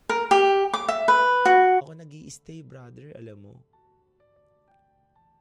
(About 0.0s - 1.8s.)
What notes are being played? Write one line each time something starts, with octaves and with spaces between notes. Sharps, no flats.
A#4
G4
D6
E5
B4
F#4